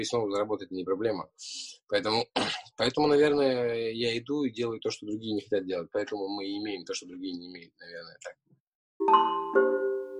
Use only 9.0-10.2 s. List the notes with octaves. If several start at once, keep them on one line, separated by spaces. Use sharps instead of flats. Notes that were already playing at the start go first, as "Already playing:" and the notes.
Already playing: E4 G4
A5
C6
D4 G4 C5